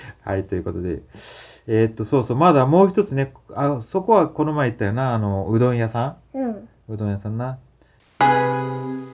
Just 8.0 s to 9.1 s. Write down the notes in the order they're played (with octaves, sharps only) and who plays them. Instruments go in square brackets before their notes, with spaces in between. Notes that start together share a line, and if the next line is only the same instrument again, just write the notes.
[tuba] C3 [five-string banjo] G#4 B4 [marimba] G#5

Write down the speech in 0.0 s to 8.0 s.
はいということで。えーっとそうそうまだもう一つねあそこはこの前言ったよなあのうどん屋さうん。んうどん屋さんな。